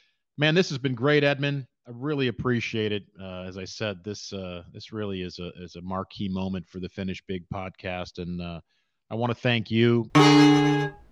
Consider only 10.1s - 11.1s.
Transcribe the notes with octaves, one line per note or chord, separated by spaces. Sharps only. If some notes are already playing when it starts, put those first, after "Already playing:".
D3 G#4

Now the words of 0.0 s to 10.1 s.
man this has been great Edmond I really appreciate it. Uh, as I said, this uh, this really is a is a marquee moment for the Finish Big podcast, and uh, I want to thank you.